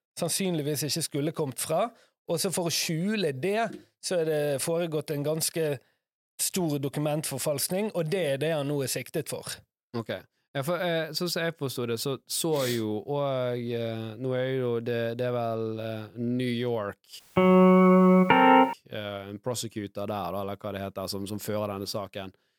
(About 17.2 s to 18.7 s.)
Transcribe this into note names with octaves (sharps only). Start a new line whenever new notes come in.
F#3
C4 A4 A#4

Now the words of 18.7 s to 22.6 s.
en prosecutor der, eller hva det heter, som, som fører denne saken.